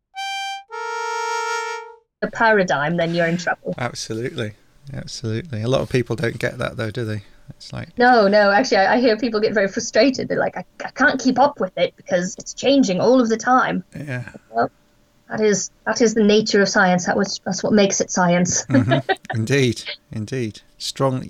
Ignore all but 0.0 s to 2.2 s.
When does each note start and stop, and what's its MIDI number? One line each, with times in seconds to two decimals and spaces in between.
0.17 0.57 79
0.71 1.99 69
0.71 1.99 70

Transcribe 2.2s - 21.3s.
a paradigm, then you're in trouble. Absolutely, absolutely. A lot of people don't get that though, do they? It's like No, no. Actually, I, I hear people get very frustrated. They're like, I, I can't keep up with it because it's changing all of the time. yeah, That is that is the nature of science. That was that's what makes it science. indeed, indeed. Strong.